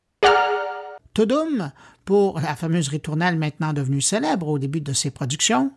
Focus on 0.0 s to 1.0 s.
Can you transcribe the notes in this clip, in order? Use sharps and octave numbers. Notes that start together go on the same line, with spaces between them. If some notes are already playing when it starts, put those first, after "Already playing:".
G#4 D5 F#5 A#5 F6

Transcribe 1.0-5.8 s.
Tudum pour la fameuse ritournelle maintenant devenue célèbre au début de ses productions.